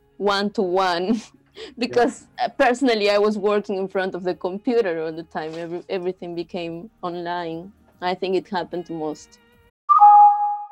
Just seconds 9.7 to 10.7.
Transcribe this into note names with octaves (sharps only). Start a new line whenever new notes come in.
D6
D#6
G#5